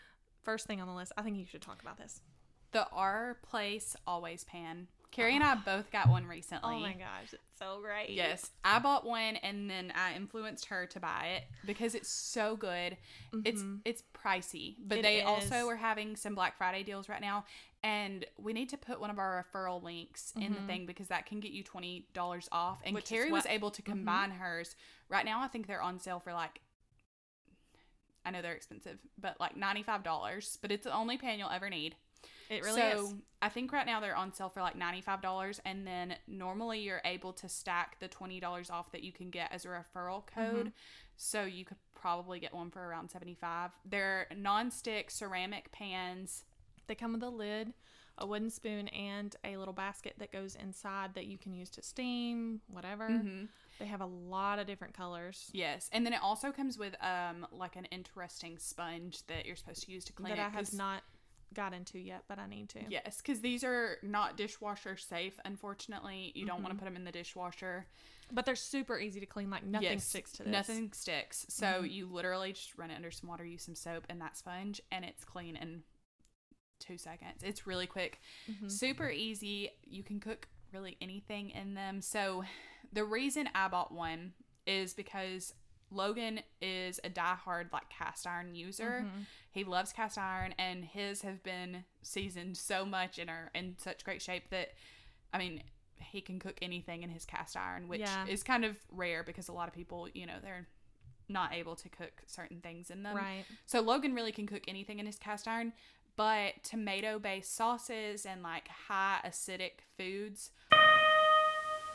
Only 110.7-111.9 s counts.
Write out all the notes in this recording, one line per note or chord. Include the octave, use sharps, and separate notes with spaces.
D#5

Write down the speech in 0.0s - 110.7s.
First thing on the list, I think you should talk about this. The Our Place Always Pan. Carrie and I both got one recently. Oh my gosh, it's so great. Yes, I bought one and then I influenced her to buy it because it's so good. It's it's pricey, but Mm-hmm. It they is. also are having some Black Friday deals right now, and we need to put one of our referral links in the thing because that can get you twenty dollars off. And Mm-hmm. Which Carrie was what- Mm-hmm. able to combine hers. Right now, I think they're on sale for like. I know they're expensive, but like ninety five dollars. But it's the only pan you'll ever need. It really so is. I think right now they're on sale for like $95 and then normally you're able to stack the $20 off that you can get as a referral code. Mm-hmm. So you could probably get one for around 75. They're non-stick ceramic pans. They come with a lid, a wooden spoon, and a little basket that goes inside that you can use to steam, whatever. Mm-hmm. They have a lot of different colors Yes, and then it also comes with um like an interesting sponge that you're supposed to use to clean that it. I have not got into yet, but I need to. Yes, because these are not dishwasher safe. Unfortunately, you don't Mm-hmm. want to put them in the dishwasher. But they're super easy to clean. Like nothing Yes, sticks to this. Mm-hmm. Nothing sticks. So you literally just run it under some water, use some soap and that sponge, and it's clean in two seconds. It's really quick, Mm-hmm. super easy. You can cook really anything in them. So the reason I bought one is because Logan is a diehard like cast iron user. Mm-hmm. He loves cast iron, and his have been seasoned so much and are in such great shape that, I mean, he can cook anything in his cast iron, which Yeah. is kind of rare because a lot of people, you know, they're not able to cook certain things in them. Right. So Logan really can cook anything in his cast iron, but tomato based sauces and like high acidic foods